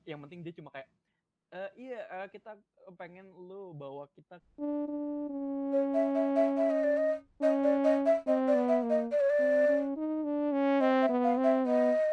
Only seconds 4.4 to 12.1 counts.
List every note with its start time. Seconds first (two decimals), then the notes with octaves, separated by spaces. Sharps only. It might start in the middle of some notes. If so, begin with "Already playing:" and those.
4.60 D4
4.88 D4
5.30 C#4
5.72 C#5
5.94 E5
6.15 E5
6.36 E5
6.57 E5
6.70 D#5
6.84 D5
6.97 D#5
7.42 C#4 D#5
7.63 D5
7.84 D#5
8.06 E5
8.27 C4 D#5
8.48 D5
8.55 B3
8.68 E5
8.83 A#3
8.90 D#5
9.12 D5
9.20 C#5
9.30 D5
9.39 C4
9.68 C#4
9.97 D#4
10.24 D4
10.52 C#4
10.80 C4 D#5
11.02 E5
11.09 B3
11.24 F5
11.38 C4
11.44 E5
11.66 B3 D#5